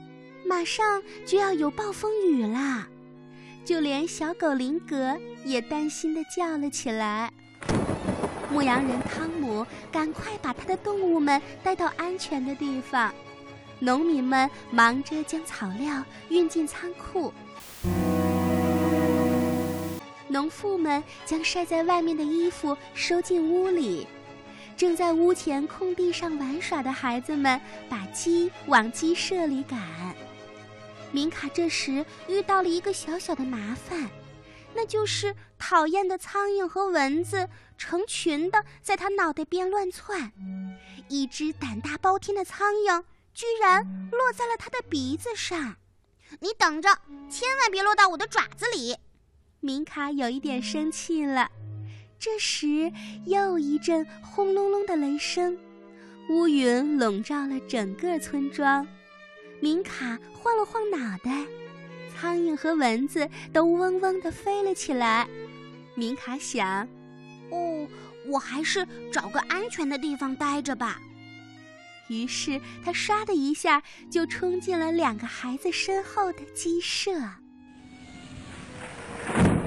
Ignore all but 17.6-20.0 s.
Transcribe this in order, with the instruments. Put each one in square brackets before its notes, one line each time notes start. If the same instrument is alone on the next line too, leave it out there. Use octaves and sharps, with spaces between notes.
[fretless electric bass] F#2 F3 [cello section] D#3 B3 E4